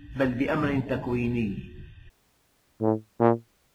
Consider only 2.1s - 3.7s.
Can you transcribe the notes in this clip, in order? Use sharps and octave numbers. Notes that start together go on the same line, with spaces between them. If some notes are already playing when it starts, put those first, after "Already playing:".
A2
A#2